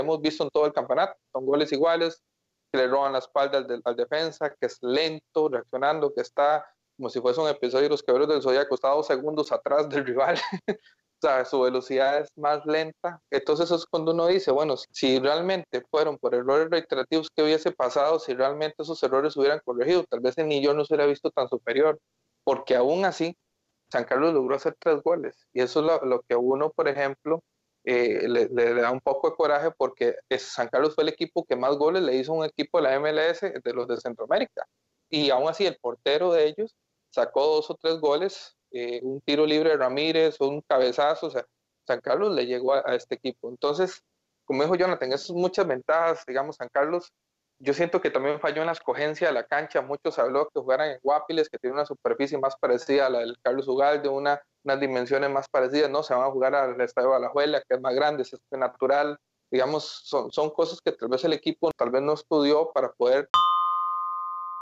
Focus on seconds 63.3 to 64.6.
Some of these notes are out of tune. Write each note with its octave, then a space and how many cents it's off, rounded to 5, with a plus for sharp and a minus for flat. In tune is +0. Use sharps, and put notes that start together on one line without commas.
C6 +0 D#6 -25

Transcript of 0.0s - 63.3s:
hemos visto en todo el campeonato. Son goles iguales, que le roban la espalda al, al, defensa, que es lento, reaccionando, que está como si fuese un episodio de los quebros del Zodiaco, está dos segundos atrás del rival. su velocidad es más lenta. Entonces eso es cuando uno dice, bueno, si realmente fueron por errores reiterativos, ¿qué hubiese pasado si realmente esos errores hubieran corregido? Tal vez el Nillón no se hubiera visto tan superior, porque aún así San Carlos logró hacer tres goles. Y eso es lo, que a uno, por ejemplo, eh, le, da un poco de coraje porque San Carlos fue el equipo que más goles le hizo a un equipo de la MLS de los de Centroamérica. Y aún así el portero de ellos sacó dos o tres goles, eh, un tiro libre de Ramírez o un cabezazo, o sea, San Carlos le llegó a, este equipo. Entonces, como dijo Jonathan, son muchas ventajas, digamos, San Carlos, yo siento que también falló en la escogencia de la cancha, muchos habló que jugaran en Guapiles, que tiene una superficie más parecida a la del Carlos Ugalde, una, unas dimensiones más parecidas, no, se van a jugar al Estadio Alajuela, que es más grande, es natural, digamos, son, son cosas que tal vez el equipo tal vez no estudió para poder